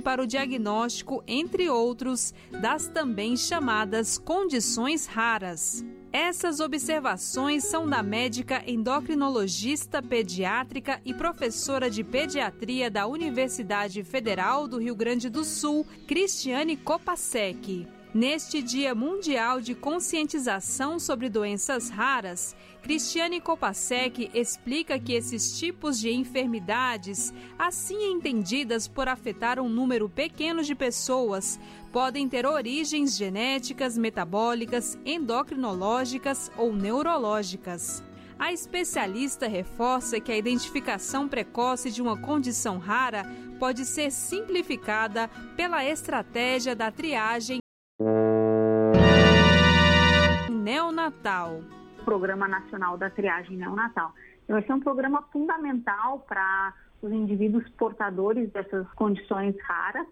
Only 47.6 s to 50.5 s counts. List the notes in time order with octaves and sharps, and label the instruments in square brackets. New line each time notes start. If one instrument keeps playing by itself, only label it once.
[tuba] A2
[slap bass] E2 A#2 F#3 [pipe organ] B4 D5 A#5